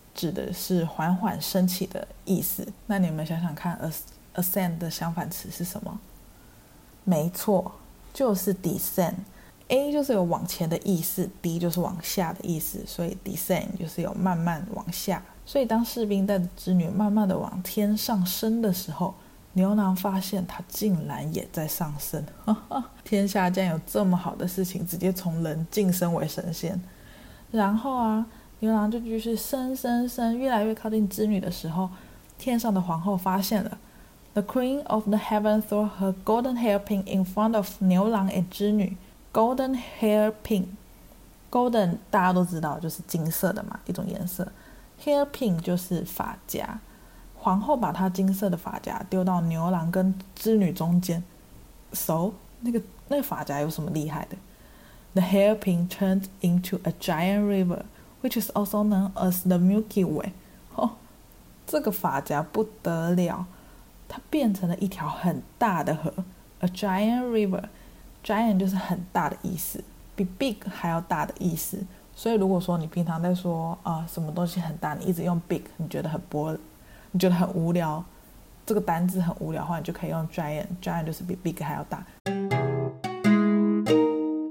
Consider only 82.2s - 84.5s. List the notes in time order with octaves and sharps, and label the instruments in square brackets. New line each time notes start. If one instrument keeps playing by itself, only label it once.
[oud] G3
E2 C3 G#4
F#4
G#3 E4
C4 D#4 A#4